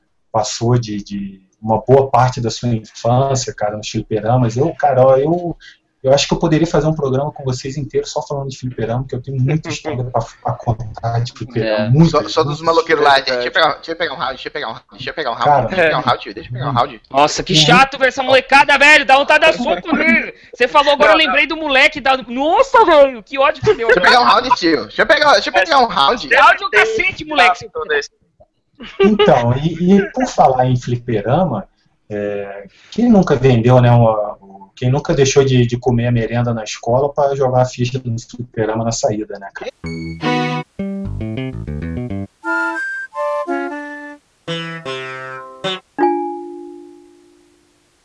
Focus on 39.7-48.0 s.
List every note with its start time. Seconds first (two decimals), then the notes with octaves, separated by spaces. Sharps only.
39.84 E2 C#7
40.23 D#3 B3 F#4
40.79 G3
41.05 G1
41.21 A2
41.37 C3
41.53 A1
41.68 D2
41.82 E2
41.97 B2
42.10 G2
42.44 E4 A5 F6
42.74 G6
43.14 D5 A5 C6
43.46 C#4 F4
43.68 D4
44.48 E3
44.86 C3
45.64 F#3
45.99 D4 F4 G#5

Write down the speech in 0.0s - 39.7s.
passou de, de uma boa parte da sua infância, cara, nos fliperamas, eu, cara, ó, eu, eu acho que eu poderia fazer um programa com vocês inteiro só falando de fliperama, porque eu tenho muita história para contar de fliperama. É. muita, Só, só dos maloqueiros lá, deixa eu, pegar, deixa eu pegar um round, deixa eu pegar um round, deixa eu pegar um round, Cara. deixa eu pegar um round, tio, deixa eu pegar um round. Nossa, que chato ver essa molecada, velho. Dá vontade de dar soco nele. Você falou agora, eu lembrei do moleque da. Nossa, velho, que ódio que deu. Deixa eu pegar um round, tio. Deixa eu pegar, deixa eu pegar um round. Áudio cacete, moleque. Todo esse- Então, e, e por falar em fliperama, é, quem nunca vendeu, né, uma- o- quem nunca deixou de, de comer a merenda na escola para jogar a ficha no fliperama na saída, né, cara?